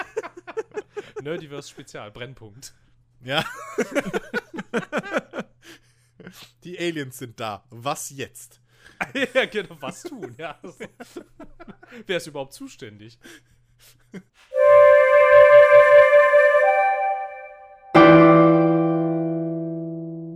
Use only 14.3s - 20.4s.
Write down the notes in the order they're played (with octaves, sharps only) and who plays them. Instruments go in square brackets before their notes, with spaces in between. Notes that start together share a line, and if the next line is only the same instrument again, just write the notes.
[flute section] C5 D5
G5
[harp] E3 E4 F4 D5 G5 D6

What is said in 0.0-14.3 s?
Nerdiverse Spezial, Brennpunkt. Ja. Die Aliens sind da. Was jetzt? ja, genau, was tun, ja. Wer ist überhaupt zuständig?